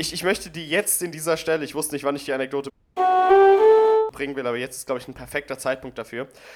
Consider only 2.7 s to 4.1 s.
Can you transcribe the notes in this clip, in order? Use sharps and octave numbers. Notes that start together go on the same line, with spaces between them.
F#4
G4
A4